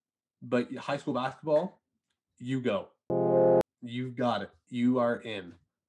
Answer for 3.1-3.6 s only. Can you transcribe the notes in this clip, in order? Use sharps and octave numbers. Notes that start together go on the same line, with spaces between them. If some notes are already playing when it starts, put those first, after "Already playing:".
Already playing: C3 F3 G#3
C5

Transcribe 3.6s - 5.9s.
You've got it. You are in.